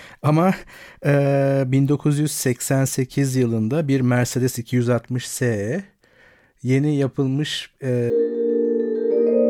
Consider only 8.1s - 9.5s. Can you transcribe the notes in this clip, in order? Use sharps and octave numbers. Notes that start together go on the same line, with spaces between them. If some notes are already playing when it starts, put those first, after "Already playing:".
Already playing: A#3 D4 F4 G4 A#4
A4
G4
A4
A4
A4
G4 A#4
A#3 A#4 D5
D#4
C5 D#5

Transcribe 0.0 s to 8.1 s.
Ama e, 1988 yılında bir Mercedes 260 SE yeni yapılmış e,